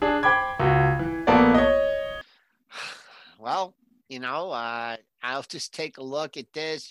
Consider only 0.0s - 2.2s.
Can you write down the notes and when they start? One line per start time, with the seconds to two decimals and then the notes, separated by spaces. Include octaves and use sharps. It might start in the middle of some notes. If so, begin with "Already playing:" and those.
0.02 D4 G#4
0.23 C5 G5 B5 D6 G#6
0.60 C#2 F#4
0.99 E3
1.27 A#1 A#3 B3 A4 D5
1.54 C#5 D#5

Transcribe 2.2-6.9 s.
Well, you know, uh, I'll just take a look at this.